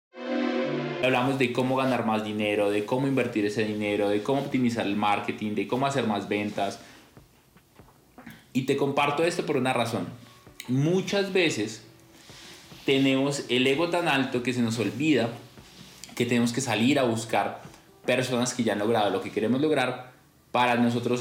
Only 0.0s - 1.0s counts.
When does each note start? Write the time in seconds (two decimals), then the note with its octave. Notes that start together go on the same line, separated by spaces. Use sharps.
0.11 B3 D4 E4 F#4 C5
0.63 D3 F4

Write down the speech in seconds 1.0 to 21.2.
hablamos de cómo ganar más dinero, de cómo invertir ese dinero, de cómo optimizar el marketing, de cómo hacer más ventas. Y te comparto esto por una razón. Muchas veces tenemos el ego tan alto que se nos olvida que tenemos que salir a buscar personas que ya han logrado lo que queremos lograr para nosotros